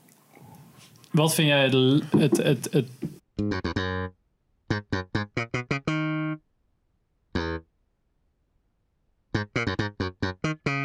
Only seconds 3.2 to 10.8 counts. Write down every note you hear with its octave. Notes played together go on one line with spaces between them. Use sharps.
G#2
F#2
E2
F#2
G#2
F#2
G#2
A#2
B2
C#3
D#3
E2
G#2
A#2
F#2
G#2
F#2
F#2
D#3
C#3